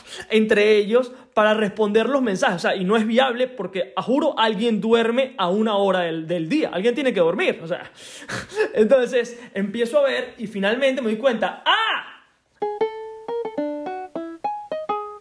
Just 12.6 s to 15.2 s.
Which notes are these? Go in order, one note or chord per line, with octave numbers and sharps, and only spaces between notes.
G#4
A4
A#4
A4
D4
F#4
E4
G#5
D#5
G#4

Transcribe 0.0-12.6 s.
entre ellos para responder los mensajes. O sea, y no es viable porque, a juro, alguien duerme a una hora del, del, día. Alguien tiene que dormir. O sea, entonces empiezo a ver y finalmente me doy cuenta, ¡ah!